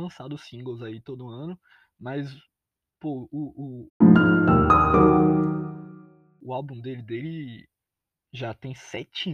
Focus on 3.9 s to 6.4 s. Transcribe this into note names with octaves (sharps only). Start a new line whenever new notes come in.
G#2 F3
F6
D#2 E6
D#6
D#3 F#3 D6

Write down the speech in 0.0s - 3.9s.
lançado singles aí todo ano, mas, pô, o,